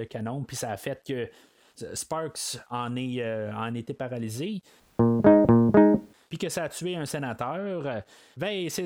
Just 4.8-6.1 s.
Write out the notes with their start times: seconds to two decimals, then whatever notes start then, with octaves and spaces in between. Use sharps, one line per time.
4.99 A#2
5.24 G#3 D#4
5.49 A#2
5.74 G#3 D#4